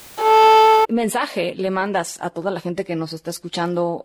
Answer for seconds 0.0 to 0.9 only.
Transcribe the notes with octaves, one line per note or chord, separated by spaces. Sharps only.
A4